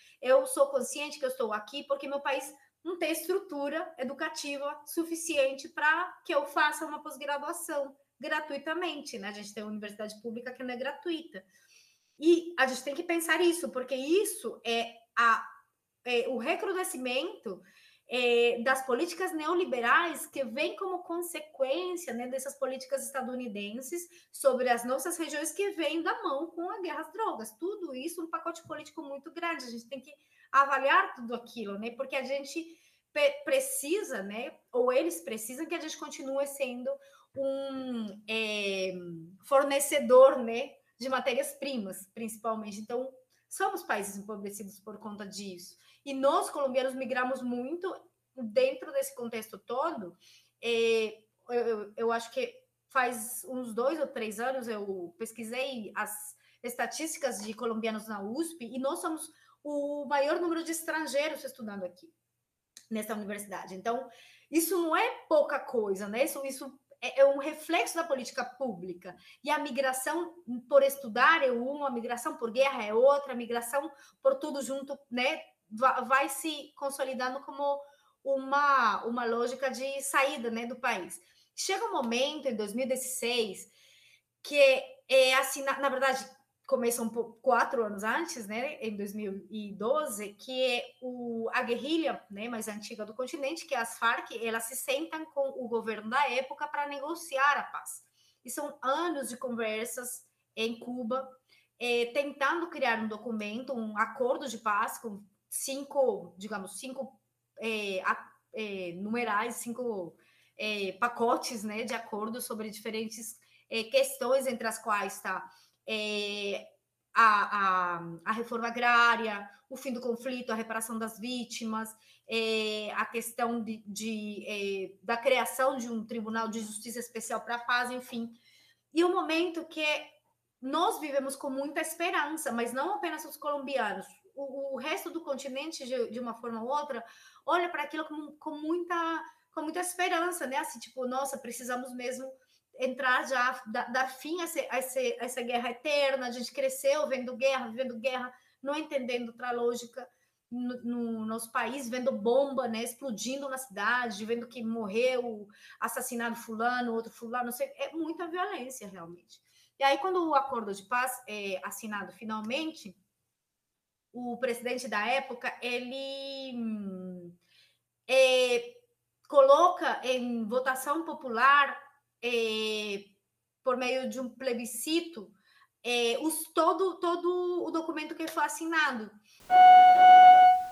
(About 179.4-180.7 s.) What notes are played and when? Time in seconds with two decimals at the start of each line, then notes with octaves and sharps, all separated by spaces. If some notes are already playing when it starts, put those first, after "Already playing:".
179.52 F#5
179.99 F#5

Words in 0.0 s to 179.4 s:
eu sou consciente que eu estou aqui porque meu país não tem estrutura educativa suficiente para que eu faça uma pós-graduação gratuitamente, né? A gente tem uma universidade pública que não é gratuita. E a gente tem que pensar isso, porque isso é, a, é o recrudescimento é, das políticas neoliberais que vem como consequência né, dessas políticas estadunidenses sobre as nossas regiões que vêm da mão com a guerra às drogas. Tudo isso um pacote político muito grande. A gente tem que avaliar tudo aquilo, né? Porque a gente precisa, né? Ou eles precisam que a gente continue sendo um é, fornecedor, né? De matérias-primas, principalmente. Então, somos países empobrecidos por conta disso. E nós, colombianos, migramos muito dentro desse contexto todo. É, eu, eu acho que faz uns dois ou três anos eu pesquisei as estatísticas de colombianos na USP e nós somos o maior número de estrangeiros estudando aqui nessa universidade. Então, isso não é pouca coisa, né? Isso, isso é, é um reflexo da política pública. E a migração por estudar é uma, a migração por guerra é outra, a migração por tudo junto, né? Vai se consolidando como uma, uma lógica de saída né, do país. Chega um momento, em 2016, que é assim, na, na verdade, começa um pouco, quatro anos antes, né, em 2012, que é o, a guerrilha né, mais antiga do continente, que é as Farc, elas se sentam com o governo da época para negociar a paz. E são anos de conversas em Cuba, é, tentando criar um documento, um acordo de paz com cinco, digamos, cinco é, é, numerais, cinco é, pacotes né, de acordo sobre diferentes é, questões, entre as quais está é, a, a, a, reforma agrária, o fim do conflito, a reparação das vítimas, é, a questão de, de da criação de um tribunal de justiça especial para a paz, enfim. E um momento que nós vivemos com muita esperança, mas não apenas os colombianos, o, o resto do continente, de, de, uma forma ou outra, olha para aquilo com, com, muita, com muita esperança, né? Assim, tipo, nossa, precisamos mesmo entrar já, dar, fim a, a, a essa guerra eterna. A gente cresceu vendo guerra, vivendo guerra, não entendendo outra lógica no, no, nosso país, vendo bomba, né, explodindo na cidade, vendo que morreu, assassinado fulano, outro fulano, não sei, é muita violência realmente. E aí, quando o acordo de paz é assinado finalmente, o presidente da época, ele é, coloca em votação popular, é, por meio de um plebiscito, é, os, todo, todo o documento que foi assinado.